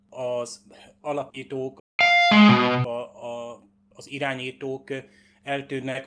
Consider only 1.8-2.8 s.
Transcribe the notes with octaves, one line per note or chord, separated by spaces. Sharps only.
F5
G#3
B2